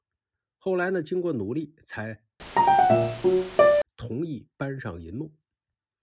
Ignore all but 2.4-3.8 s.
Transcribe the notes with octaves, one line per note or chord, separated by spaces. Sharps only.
A#5
G5
F#5
A#2 E5
F#3
D5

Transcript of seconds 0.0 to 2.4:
后来呢，经过努力才